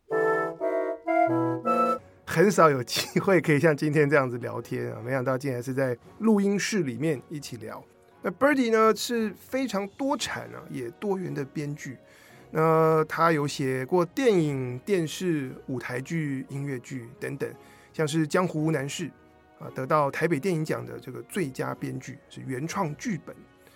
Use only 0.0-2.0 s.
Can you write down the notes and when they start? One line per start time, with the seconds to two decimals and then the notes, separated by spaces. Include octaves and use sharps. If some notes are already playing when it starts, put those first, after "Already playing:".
0.10 D3 E3 G4 A4
0.60 D#4 E4 F#4 A#4 C5 E5
1.07 E4 F5
1.28 B2 E4
1.65 A2 F3 A#3 B4 E6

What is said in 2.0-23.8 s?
很少有机会可以像今天这样子聊天啊。没想到竟然是在录音室里面一起聊。那 Birdy 呢是非常多产啊，也多元的编剧。那他有写过电影、电视、舞台剧、音乐剧等等，像是《江湖无难事》啊，得到台北电影奖的这个最佳编剧是原创剧本。